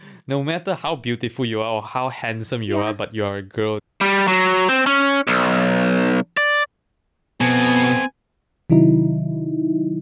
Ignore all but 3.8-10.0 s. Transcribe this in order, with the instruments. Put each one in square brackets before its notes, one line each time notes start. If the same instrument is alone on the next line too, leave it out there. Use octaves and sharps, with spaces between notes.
[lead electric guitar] G3
F#3
C4
C#4
B1
D5
[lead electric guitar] B2 [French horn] B3 [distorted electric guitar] C4 A4 [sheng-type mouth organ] G#5
[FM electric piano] C3 D#3 F#3 D#4 E4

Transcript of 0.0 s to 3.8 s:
no matter how beautiful you are or how handsome you Yeah. are, but you are a girl,